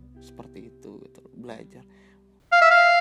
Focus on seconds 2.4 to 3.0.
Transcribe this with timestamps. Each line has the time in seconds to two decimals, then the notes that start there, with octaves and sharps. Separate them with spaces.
2.52 F5
2.62 E5
2.71 F5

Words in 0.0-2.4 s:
seperti itu gitu belajar